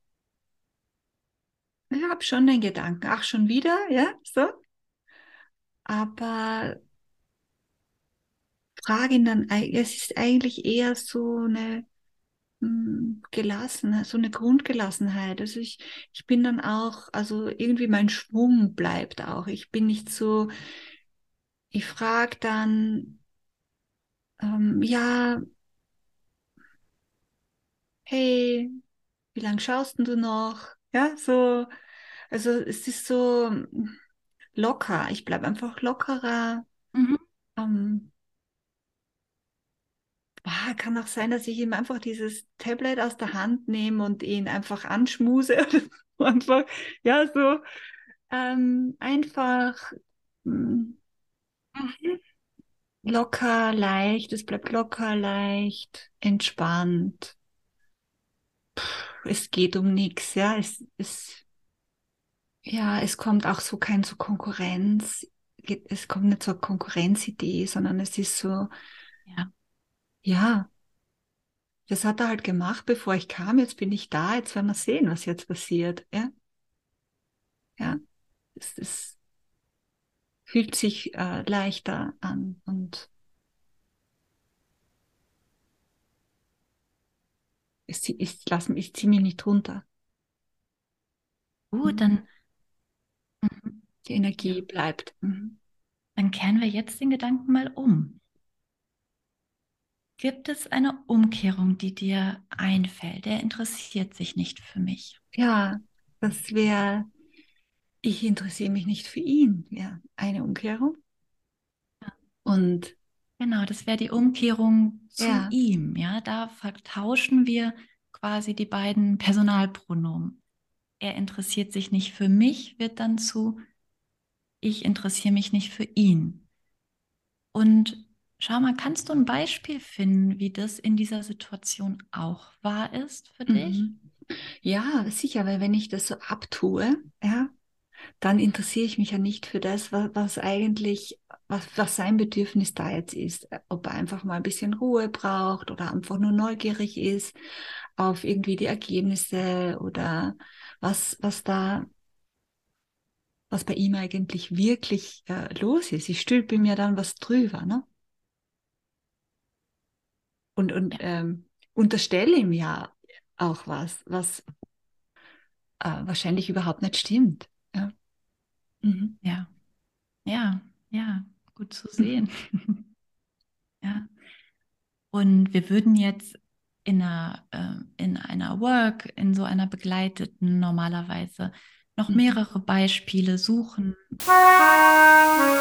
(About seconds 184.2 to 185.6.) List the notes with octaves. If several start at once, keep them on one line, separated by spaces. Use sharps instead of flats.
F#4
F#4
D#4
C#4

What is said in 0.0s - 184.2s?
Ich habe schon den Gedanken, ach schon wieder, ja, so. Aber frage ihn dann, es ist eigentlich eher so eine hm, Gelassenheit, so eine Grundgelassenheit. Also ich, ich bin dann auch, also irgendwie mein Schwung bleibt auch. Ich bin nicht so, ich frage dann, ähm, ja, hey, wie lang schaust denn du noch? Ja, so, also es ist so locker. Ich bleibe einfach lockerer. Mhm. Ähm, boah, kann auch sein, dass ich ihm einfach dieses Tablet aus der Hand nehme und ihn einfach anschmuse. einfach, ja, so ähm, einfach mh, mm, locker, leicht. Es bleibt locker, leicht, entspannt es geht um nichts, ja, es, es, ja, es kommt auch so kein so Konkurrenz, es kommt nicht zur Konkurrenzidee, sondern es ist so, ja, ja, das hat er halt gemacht, bevor ich kam, jetzt bin ich da, jetzt werden wir sehen, was jetzt passiert, ja, ja, es, es fühlt sich äh, leichter an und ich, ich, lass, ich ziehe mich nicht runter. Gut, dann mhm. die Energie ja. bleibt. Mhm. Dann kehren wir jetzt den Gedanken mal um. Gibt es eine Umkehrung, die dir einfällt? Der interessiert sich nicht für mich. Ja, das wäre, ich interessiere mich nicht für ihn. Ja, eine Umkehrung. Ja. Und genau, das wäre die Umkehrung zu ja. ihm. Ja, da vertauschen wir quasi die beiden Personalpronomen. Er interessiert sich nicht für mich, wird dann zu ich interessiere mich nicht für ihn. Und schau mal, kannst du ein Beispiel finden, wie das in dieser Situation auch wahr ist für mhm. dich? Ja, sicher, weil wenn ich das so abtue, ja, dann interessiere ich mich ja nicht für das, was, was eigentlich, was, was sein Bedürfnis da jetzt ist. Ob er einfach mal ein bisschen Ruhe braucht oder einfach nur neugierig ist auf irgendwie die Ergebnisse oder was, was da was bei ihm eigentlich wirklich äh, los ist. Ich stülpe mir dann was drüber, ne? Und, und ähm, unterstelle ihm ja auch was, was äh, wahrscheinlich überhaupt nicht stimmt. Ja. Mhm. ja, ja, ja, gut zu sehen. ja. Und wir würden jetzt in einer, äh, in einer Work, in so einer begleiteten normalerweise noch mhm. mehrere Beispiele suchen,